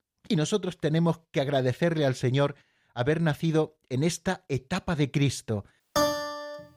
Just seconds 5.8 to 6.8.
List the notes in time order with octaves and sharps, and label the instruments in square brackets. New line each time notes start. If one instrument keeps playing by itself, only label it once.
[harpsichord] D4